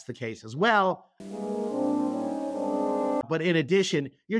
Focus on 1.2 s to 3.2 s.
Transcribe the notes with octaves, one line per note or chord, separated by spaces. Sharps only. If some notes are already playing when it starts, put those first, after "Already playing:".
Already playing: G2 E3
G#3 A#3
A#2 G3 C4 D4
C#4 D#4
G2 D#3 G#3 C4 D4